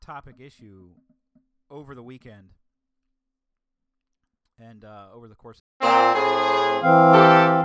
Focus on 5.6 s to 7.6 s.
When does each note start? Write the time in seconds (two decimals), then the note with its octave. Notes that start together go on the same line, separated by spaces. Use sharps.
5.81 A#2 C4
6.14 A2 C4 G#4
6.83 E3 C4 F5
7.13 G4 A4